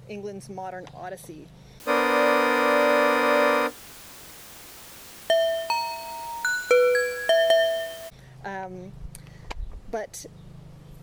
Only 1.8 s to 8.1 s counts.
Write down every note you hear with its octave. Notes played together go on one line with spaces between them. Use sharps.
B3 D4 A#4 C5 D5 D#6
E5
A#5
F#6
B4
G#6
E5
E5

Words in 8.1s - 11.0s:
Um, but